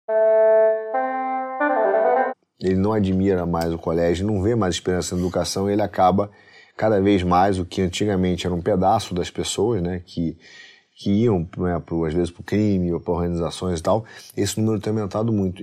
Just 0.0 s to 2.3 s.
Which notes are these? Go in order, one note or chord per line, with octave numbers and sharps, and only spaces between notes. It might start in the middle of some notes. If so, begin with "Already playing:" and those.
A3
C4
D4
C4
A3
G3
A3
B3
C4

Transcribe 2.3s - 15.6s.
ele não admira mais o colégio, não vê mais esperança na educação, ele acaba cada vez mais o que antigamente era um pedaço das pessoas, né, que, que iam, né, pro, às vezes, para o crime ou para organizações e tal, esse número tem aumentado muito.